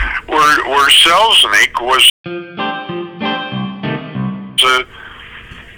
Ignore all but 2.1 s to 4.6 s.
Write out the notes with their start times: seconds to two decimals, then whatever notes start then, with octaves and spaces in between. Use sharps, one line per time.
2.26 F3
2.57 A3 D4 G4 C5
2.89 F3
3.21 A3 D4 G4 C5
3.52 C2
3.83 C3 D#3 A3
4.15 C2